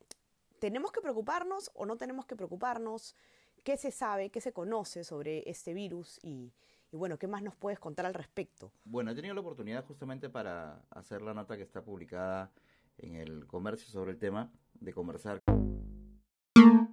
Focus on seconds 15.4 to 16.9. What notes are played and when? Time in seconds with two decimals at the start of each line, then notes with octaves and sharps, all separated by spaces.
15.48 G#1
16.56 A3 A#3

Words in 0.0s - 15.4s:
¿Tenemos que preocuparnos o no tenemos que preocuparnos? ¿Qué se sabe, qué se conoce sobre este virus? Y, bueno, ¿qué más nos puedes contar al respecto? Bueno, he tenido la oportunidad justamente para hacer la nota que está publicada en el comercio sobre el tema, de conversar